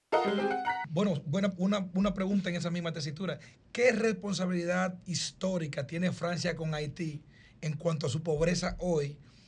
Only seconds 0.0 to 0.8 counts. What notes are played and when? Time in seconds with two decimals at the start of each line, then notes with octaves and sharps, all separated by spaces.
0.12 F4 A4 A#4 D#5 F#5
0.25 G3 G#3
0.38 C4 G4 G#4
0.51 F#5
0.65 F#5 A#5 F#6 B6